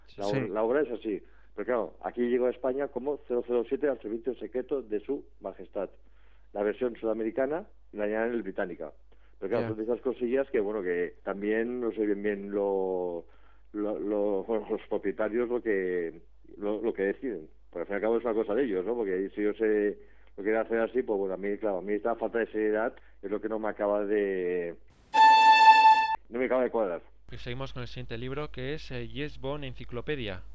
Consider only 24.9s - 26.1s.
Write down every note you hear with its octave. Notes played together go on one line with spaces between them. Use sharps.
A5